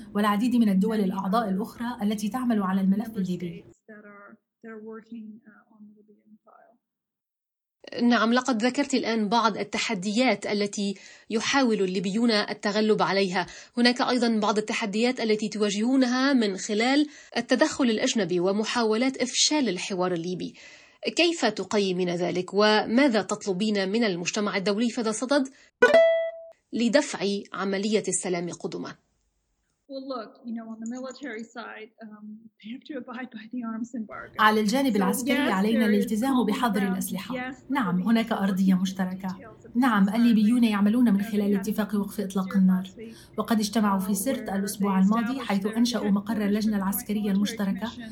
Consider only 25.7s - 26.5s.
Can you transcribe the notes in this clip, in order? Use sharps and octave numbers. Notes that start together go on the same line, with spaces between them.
B4
D5
E5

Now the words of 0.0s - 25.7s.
والعديد من الدول الأعضاء الأخرى التي تعمل على الملف الليبي. نعم لقد ذكرت الآن بعض التحديات التي يحاول الليبيون التغلب عليها. هناك أيضا بعض التحديات التي تواجهونها من خلال التدخل الأجنبي ومحاولات إفشال الحوار الليبي. كيف تقيمين ذلك؟ وماذا تطلبين من المجتمع الدولي في هذا الصدد